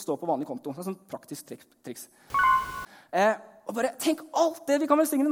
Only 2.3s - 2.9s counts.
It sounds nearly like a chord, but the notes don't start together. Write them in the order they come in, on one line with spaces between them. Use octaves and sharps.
C#6 F#6 C6